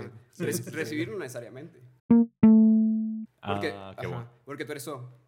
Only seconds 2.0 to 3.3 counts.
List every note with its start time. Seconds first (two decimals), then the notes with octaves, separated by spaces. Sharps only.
2.11 A#3
2.43 A3